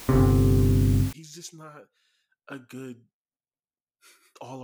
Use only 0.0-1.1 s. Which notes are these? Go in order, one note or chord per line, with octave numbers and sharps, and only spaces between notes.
G1 C3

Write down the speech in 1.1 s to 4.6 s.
he's just not a good all